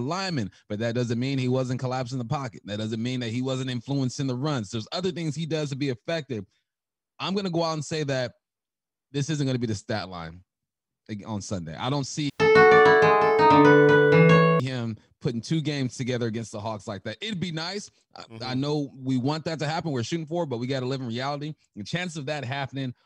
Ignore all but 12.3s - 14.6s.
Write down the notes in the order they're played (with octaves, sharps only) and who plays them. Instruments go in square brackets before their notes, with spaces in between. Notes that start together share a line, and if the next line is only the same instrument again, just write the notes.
[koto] A4
F#4
D5
E4
G#3
A4
D#4
D3
B4
B4
E3
C#5